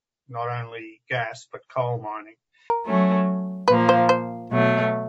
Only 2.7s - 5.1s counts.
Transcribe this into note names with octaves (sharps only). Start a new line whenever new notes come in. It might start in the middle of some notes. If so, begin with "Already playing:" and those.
Already playing: A#4
F#3 A3 C#4
A#2 F3 A#3 B4
C5
C5
B2 F#3 A3